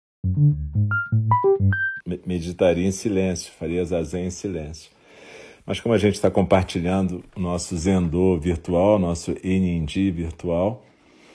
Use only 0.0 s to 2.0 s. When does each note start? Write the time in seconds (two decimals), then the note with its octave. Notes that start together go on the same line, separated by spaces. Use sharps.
0.24 F#2
0.37 D3
0.52 D2
0.75 G#2
0.91 F6
1.12 A2
1.31 B5
1.44 G4
1.60 G2
1.73 G6